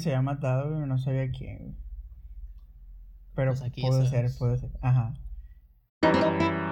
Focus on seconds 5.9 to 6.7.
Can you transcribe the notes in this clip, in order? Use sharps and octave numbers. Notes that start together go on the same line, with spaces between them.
F#2 E3 G3 D#4
C4
D#4
E4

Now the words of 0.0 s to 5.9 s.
se había matado, pero no sabía quién. Pero pues puede ser, puede ser. Ajá.